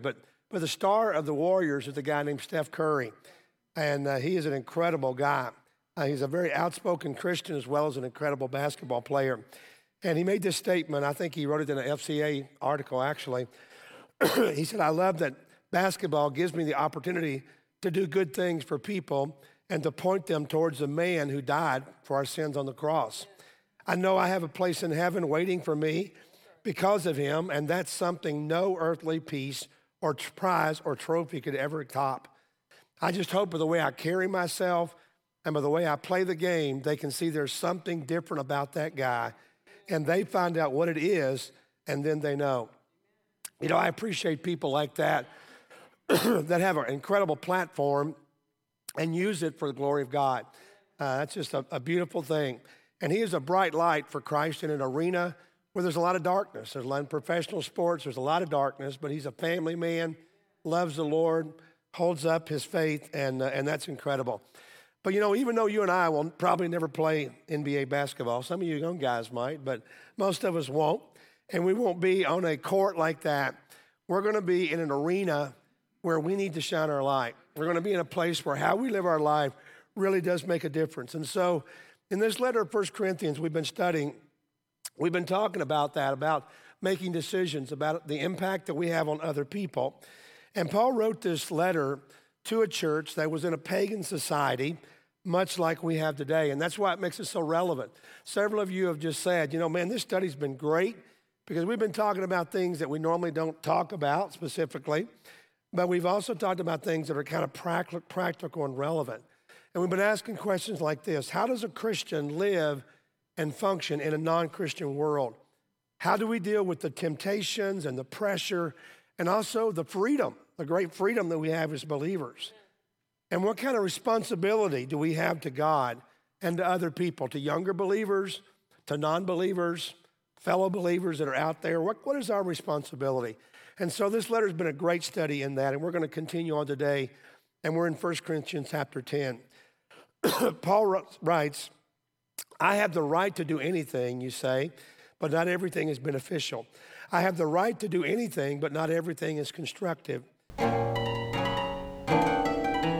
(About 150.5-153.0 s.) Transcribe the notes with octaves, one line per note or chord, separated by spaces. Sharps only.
A#2 G3 A#3 C#4
B5
A#5
B5
C#3 F#3 C#4 A#5
B5
A#5
C#3 E3 A#3 D4 G5
F#5 G5
E5
G5
B5
E3 A#5